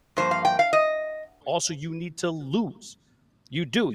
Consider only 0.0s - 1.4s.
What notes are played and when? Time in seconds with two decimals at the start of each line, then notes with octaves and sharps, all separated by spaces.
0.17 G2 F3 A#3 C5
0.31 F5
0.45 G5
0.59 F5
0.73 D#5